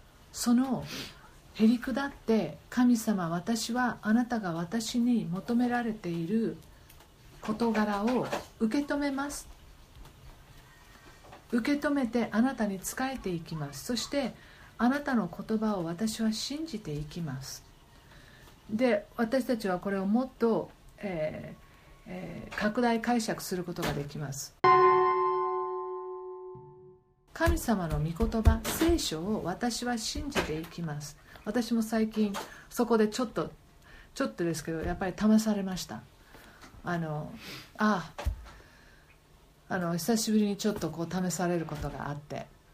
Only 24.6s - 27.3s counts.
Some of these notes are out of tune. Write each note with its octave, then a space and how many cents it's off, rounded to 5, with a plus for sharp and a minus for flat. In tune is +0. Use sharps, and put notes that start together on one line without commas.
F#4 +0 A5 +0 C6 -5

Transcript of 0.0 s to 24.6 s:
そのへりくだって神様私はあなたが私に求められている事柄を受け止めます。受け止めてあなたに仕えていきます。そしてあなたの言葉を私は信じていきます。で私たちはこれをもっと、ええー、拡大解釈することができます。